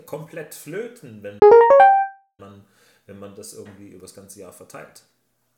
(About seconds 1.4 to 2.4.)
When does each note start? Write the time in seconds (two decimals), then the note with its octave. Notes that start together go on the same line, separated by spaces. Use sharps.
1.42 G#4
1.51 A#4
1.61 A#5
1.70 C#5
1.80 G5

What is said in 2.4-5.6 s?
man, wenn man das irgendwie über das ganze Jahr verteilt.